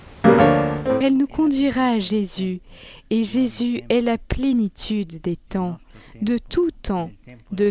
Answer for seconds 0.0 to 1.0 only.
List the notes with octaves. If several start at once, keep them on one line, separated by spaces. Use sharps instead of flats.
A#2 C#3 F#3 G3 A#3 B3
D2 F3 A#3 D4 C#5
A2 C4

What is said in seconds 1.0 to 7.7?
elle nous conduira à Jésus, et Jésus est la plénitude des temps, de tout temps, de